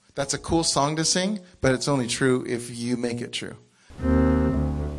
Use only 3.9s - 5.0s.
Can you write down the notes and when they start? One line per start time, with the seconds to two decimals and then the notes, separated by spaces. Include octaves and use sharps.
4.00 D#2 C4
4.53 D2